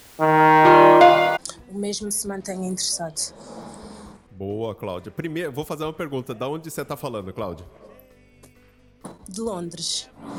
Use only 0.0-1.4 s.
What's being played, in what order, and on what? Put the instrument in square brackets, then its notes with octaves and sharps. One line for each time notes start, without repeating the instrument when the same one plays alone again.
[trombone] D#3
[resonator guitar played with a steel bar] G3 G#5 [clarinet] F4
[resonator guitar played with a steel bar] B4 F5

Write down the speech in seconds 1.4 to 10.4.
o mesmo se mantenha interessado? Boa, Cláudia. Primeiro, vou fazer uma pergunta. Da onde você está falando, Cláudia? De Londres.